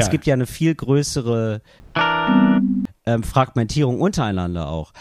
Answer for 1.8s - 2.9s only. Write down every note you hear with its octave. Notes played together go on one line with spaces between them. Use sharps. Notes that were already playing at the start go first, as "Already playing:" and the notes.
E3 D4 A#4
G3 B3 C4